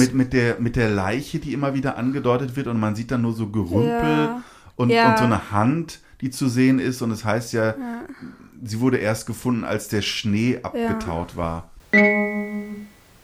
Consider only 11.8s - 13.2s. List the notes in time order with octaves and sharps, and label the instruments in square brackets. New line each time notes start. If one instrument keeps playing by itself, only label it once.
[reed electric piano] G#3 [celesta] B6 C#7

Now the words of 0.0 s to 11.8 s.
mit, mit, der, mit der Leiche, die immer wieder angedeutet wird und man sieht dann nur so Gerümpel Ja. und, Ja. und so eine Hand, die zu sehen ist und es heißt ja, sie wurde erst gefunden, als der Schnee abgetaut war.